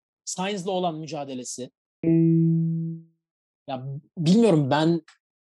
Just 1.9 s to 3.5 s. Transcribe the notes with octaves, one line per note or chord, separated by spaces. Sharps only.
E3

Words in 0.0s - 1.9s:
Sainz'la olan mücadelesi.